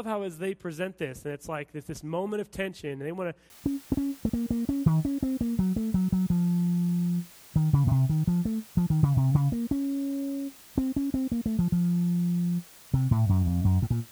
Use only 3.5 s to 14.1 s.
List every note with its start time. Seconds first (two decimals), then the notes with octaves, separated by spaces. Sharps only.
3.66 C#4
3.92 C4
3.97 C#4
4.25 A3
4.33 A#3
4.51 A#3
4.69 C#4
4.86 D#3
5.05 C#4
5.23 C4
5.41 A#3
5.59 F#3
5.76 A3
5.94 F#3
6.12 F#3
6.30 F3
7.56 D#3
7.73 C#3
7.87 A#2
7.91 C3
8.09 D#3
8.27 F3
8.45 A3
8.77 F3
8.90 D#3
9.03 C#3
9.17 C3
9.35 C#3
9.52 A#3
9.71 C#4
10.78 C4
10.96 C#4
11.14 C4
11.32 A#3
11.46 A3
11.59 F3
11.72 F3
12.94 C3
13.11 A2
13.29 F#2
13.47 F2
13.65 F#2
13.82 A2
13.90 A#2